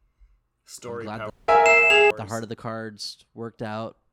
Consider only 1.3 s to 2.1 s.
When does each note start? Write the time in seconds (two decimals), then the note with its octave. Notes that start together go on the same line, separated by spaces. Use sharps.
1.48 A#4 E5 G#5
1.66 C7 E7
1.90 G#4 F7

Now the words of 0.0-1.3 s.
Story Glad powers.